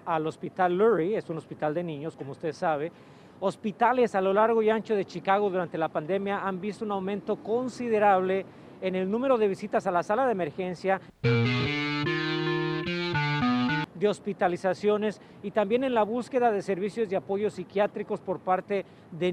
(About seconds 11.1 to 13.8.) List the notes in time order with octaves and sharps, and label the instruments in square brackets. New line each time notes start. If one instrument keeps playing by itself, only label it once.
[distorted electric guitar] B2 [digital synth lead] A#4
[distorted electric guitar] A#2
[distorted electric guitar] B2 [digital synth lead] G#4
[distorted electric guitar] D#3
D3
[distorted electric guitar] D#3 [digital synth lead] F4
[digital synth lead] F4
[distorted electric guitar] F3
[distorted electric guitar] D3 [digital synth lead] D4
[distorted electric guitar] B2 [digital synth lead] B3
[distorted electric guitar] D#3 [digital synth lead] D4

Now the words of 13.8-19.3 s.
de hospitalizaciones y también en la búsqueda de servicios de apoyo psiquiátricos por parte de